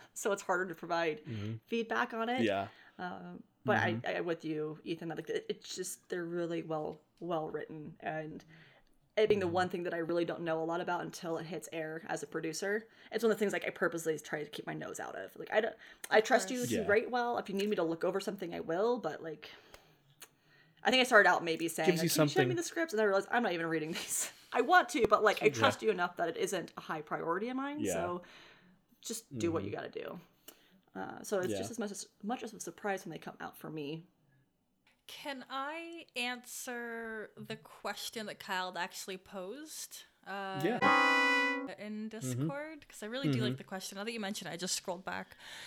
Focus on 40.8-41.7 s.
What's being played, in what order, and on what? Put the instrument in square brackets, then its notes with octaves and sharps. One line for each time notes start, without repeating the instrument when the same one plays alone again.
[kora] C4 C#4 D#4 [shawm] B4